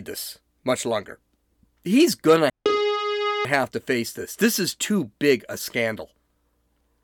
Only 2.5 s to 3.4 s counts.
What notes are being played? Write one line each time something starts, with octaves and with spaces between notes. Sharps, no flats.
G#4